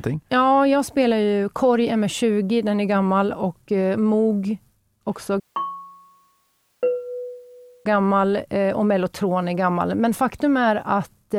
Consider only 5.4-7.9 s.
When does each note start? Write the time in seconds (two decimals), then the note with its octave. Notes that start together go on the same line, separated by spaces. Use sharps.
5.56 C#6
6.83 B4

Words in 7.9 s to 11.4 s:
gammel, uh, og Mellotron er gammel. Men faktum er at